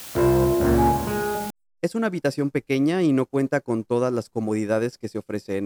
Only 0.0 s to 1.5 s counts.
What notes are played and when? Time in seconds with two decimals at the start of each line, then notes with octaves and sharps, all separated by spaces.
0.15 C2 F4 C5 E5
0.60 C#2 A#2
0.78 G#5
1.07 G#3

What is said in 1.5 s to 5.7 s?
Es una habitación pequeña y no cuenta con todas las comodidades que se ofrece en